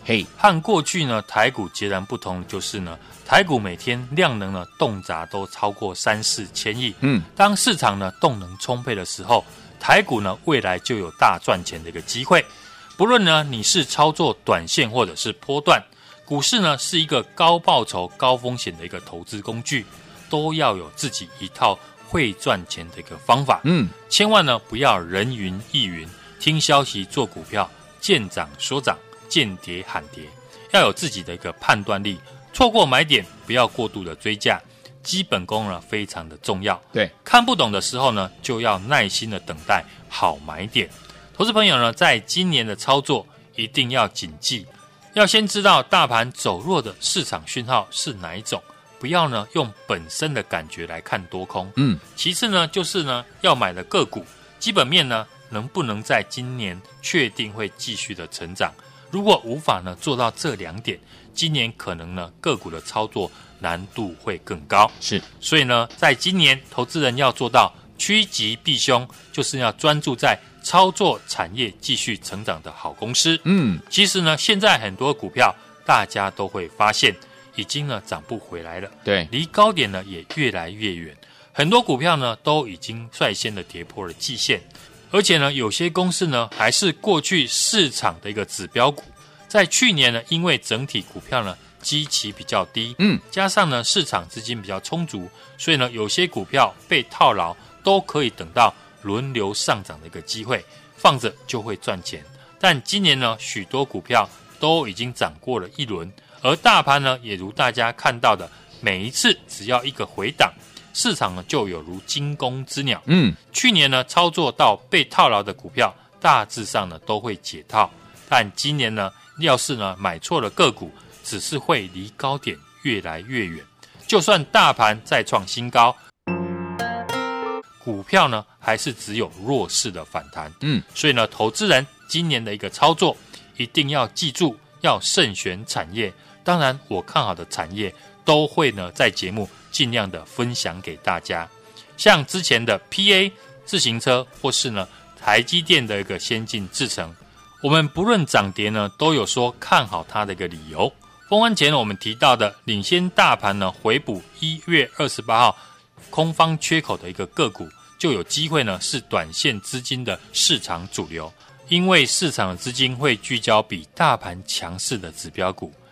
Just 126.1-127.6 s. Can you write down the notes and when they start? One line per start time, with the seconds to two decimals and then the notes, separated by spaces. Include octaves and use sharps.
126.27 F#2 F3 E7
126.79 A#3
127.09 C4 A#4
127.42 A4 D6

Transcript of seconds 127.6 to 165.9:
股票呢还是只有弱势的反弹。嗯，所以呢，投资人今年的一个操作，一定要记住，要慎选产业。当然，我看好的产业都会呢，在节目尽量的分享给大家。像之前的 PA 自行车，或是呢台积电的一个先进制程，我们不论涨跌呢，都有说看好它的一个理由。封关前，我们提到的领先大盘呢，回补一月二十八号空方缺口的一个个股，就有机会呢是短线资金的市场主流，因为市场的资金会聚焦比大盘强势的指标股。